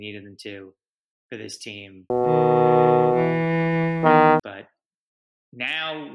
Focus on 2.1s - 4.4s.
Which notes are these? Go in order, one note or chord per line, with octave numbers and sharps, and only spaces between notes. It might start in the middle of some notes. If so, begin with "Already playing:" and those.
Already playing: B2
D#3
E3
D#3 B3